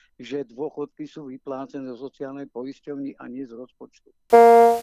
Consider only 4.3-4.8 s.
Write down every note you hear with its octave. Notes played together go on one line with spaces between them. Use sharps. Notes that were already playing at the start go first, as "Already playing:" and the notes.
A#3